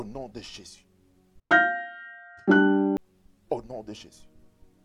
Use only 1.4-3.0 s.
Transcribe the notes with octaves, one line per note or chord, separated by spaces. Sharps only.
F5 F6 G6 A#6
G3 D4 F#6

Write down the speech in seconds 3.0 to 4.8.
Au nom de Jésus.